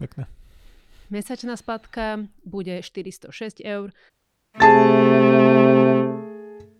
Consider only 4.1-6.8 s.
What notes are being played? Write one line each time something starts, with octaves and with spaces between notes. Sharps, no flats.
C3 A3 G#4 A5 A6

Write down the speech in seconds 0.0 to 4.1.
Pekne. Mesačná splatka bude 406 eur,